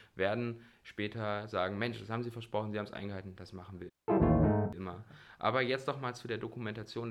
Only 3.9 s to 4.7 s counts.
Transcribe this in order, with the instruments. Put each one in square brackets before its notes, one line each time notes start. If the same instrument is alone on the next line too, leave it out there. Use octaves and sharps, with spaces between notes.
[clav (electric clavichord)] G3 E4 F4 G#4 A4
A1 D#2 A2 A3 F4 C#5
G#2 A3 D#4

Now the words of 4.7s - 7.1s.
immer. Aber jetzt doch mal zu der Dokumentation.